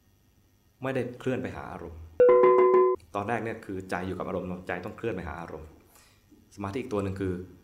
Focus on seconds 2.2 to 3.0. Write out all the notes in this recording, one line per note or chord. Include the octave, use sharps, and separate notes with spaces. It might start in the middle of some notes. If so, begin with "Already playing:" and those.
Already playing: B4
F#4
F#4
F#4
F#4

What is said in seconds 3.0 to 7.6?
ตอนแรกเนี่ยคือใจอยู่กับอารมณ์ใจต้องเคลื่อนไปหาอารมณ์สมาธิอีกตัวหนึ่งคือ